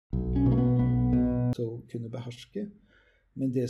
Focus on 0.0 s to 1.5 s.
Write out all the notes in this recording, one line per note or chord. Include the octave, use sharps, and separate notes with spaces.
B1
C#4
B2
A#3
B3
B1 B3
B2